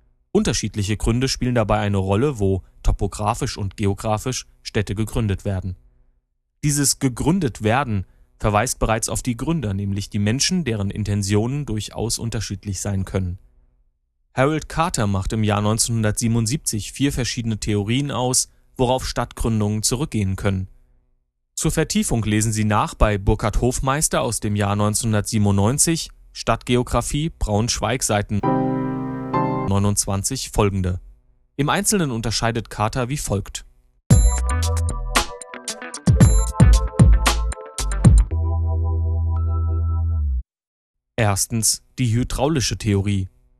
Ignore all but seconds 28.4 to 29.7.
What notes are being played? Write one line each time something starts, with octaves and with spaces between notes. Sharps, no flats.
C3 D#3 G3 C4 G5 B5
C3 D#3 G3 C4 A5 C6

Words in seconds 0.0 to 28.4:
Unterschiedliche Gründe spielen dabei eine Rolle, wo topografisch und geografisch Städte gegründet werden. Dieses gegründet werden verweist bereits auf die Gründer, nämlich die Menschen, deren Intentionen durchaus unterschiedlich sein können. Harold Carter macht im Jahr 1977 vier verschiedene Theorien aus, worauf Stadtgründungen zurückgehen können. Zur Vertiefung lesen Sie nach bei Burkhard Hofmeister aus dem Jahr 1997, Stadtgeografie, Braunschweig, Seiten